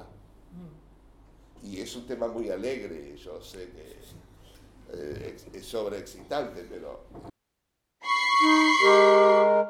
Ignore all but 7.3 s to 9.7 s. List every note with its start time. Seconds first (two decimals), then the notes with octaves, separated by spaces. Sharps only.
8.05 B5 C#6 C7
8.41 D#4
8.81 G#3 G4 A#4